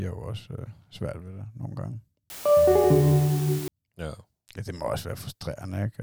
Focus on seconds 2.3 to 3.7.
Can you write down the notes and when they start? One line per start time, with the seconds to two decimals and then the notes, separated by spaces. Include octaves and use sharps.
2.46 D5
2.57 E2
2.67 F#4
2.75 G#4
2.84 F#4
2.90 D3